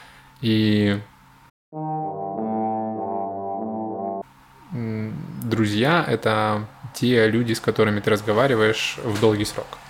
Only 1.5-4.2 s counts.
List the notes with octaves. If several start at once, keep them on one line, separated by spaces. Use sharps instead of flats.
D#3
G2
A2
G2
G2
A2
G2